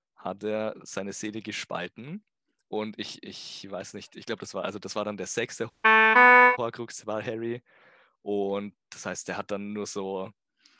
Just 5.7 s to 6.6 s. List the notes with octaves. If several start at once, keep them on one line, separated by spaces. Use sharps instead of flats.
A3
B3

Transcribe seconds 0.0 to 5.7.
hat er seine Seele gespalten. Und ich, ich weiß nicht, ich glaube, das war, also das war dann der sechste